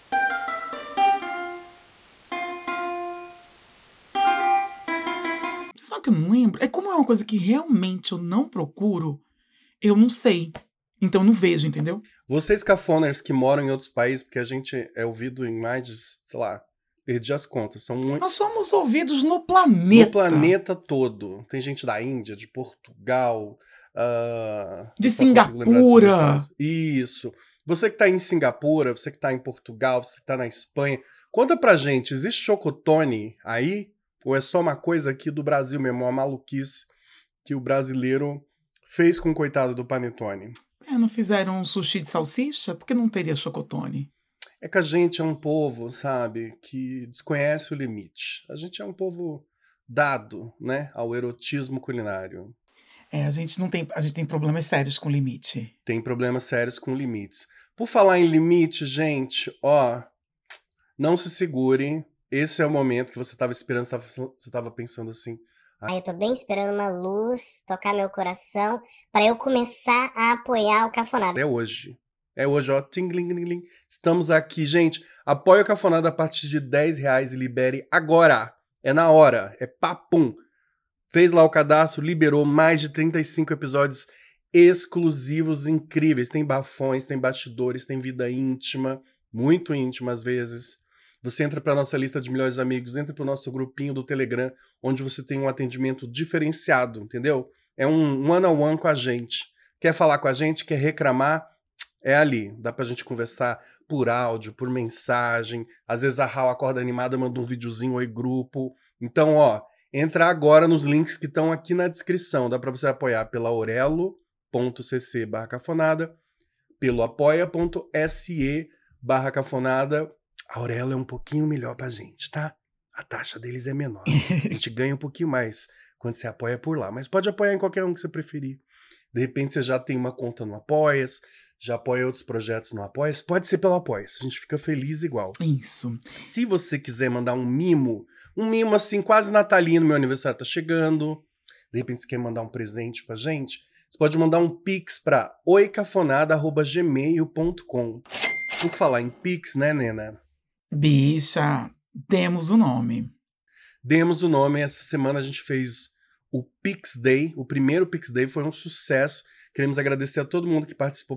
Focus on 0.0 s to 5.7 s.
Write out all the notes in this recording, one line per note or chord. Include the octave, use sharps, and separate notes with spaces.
G5
F5
E5
D5
G4
F4
F4
F4
G4
F4
G4
E4
F4
E4
F4